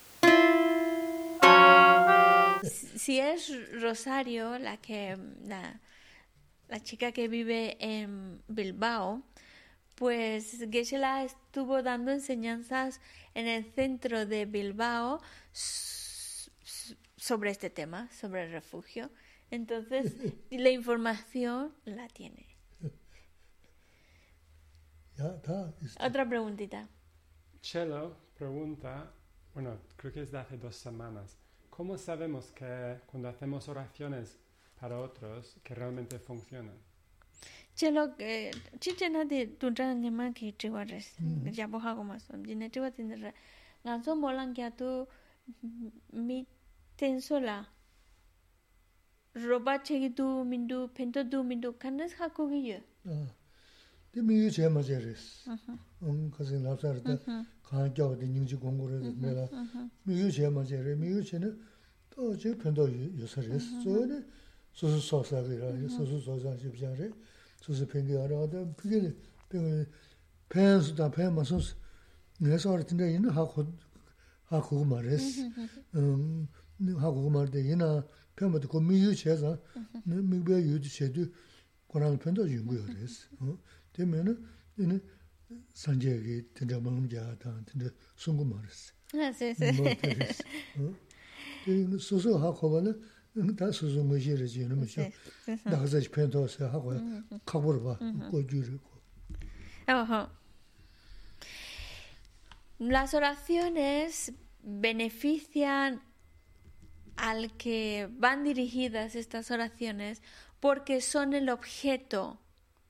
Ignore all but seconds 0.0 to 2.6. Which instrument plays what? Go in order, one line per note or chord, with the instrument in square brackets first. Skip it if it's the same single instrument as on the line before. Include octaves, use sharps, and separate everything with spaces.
[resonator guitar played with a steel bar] E4 F4
[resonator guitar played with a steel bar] F3 F#3 C#5 [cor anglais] C#4 [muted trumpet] F5
[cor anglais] G4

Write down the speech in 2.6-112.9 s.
si es Rosario, la que la, la chica que vive en Bilbao, pues Geshe-la estuvo dando enseñanzas en el centro de Bilbao sobre este tema, sobre el refugio. Entonces, la información la tiene. Otra preguntita. Chelo pregunta, bueno, creo que es de hace dos semanas. ¿Cómo sabemos que cuando hacemos oraciones para otros que realmente funcionan. Chelo, eh, chiche na de tuntra nyama ki chiwa res, jabo hago maso, jine chiwa tindra. Nganso molang kya tu mi tenso la, roba chegi du mindu, pento du mindu, kandas hako ki yo. Di mi yu che ma che res. Kasi napsar da kaan kya wadi nyingji gongo res, mi yu che ma che res, mi yu che ne, to che pento yu sa res. So ne, so so so sa ge ra so so so sa ji bi ja re 소스 팽게 알아다 피게 팽 팽스다 팽마소스 내가 어린데 있는 하고 하고 말했어 음 하고 말데 이나 팽마도 그 미유 제가 미베 유지 제도 고난 편도 연구를 했어 어 되면은 이는 산재기 진짜 먹음자다 근데 송구 말했어 아 세세 어 그 소소 하고 말은 다 소소 뭐지를 지는 뭐죠. 나가서 편도서 하고 각오를 봐. 고주르고. Ojo. Las oraciones benefician al que van dirigidas estas oraciones porque son el objeto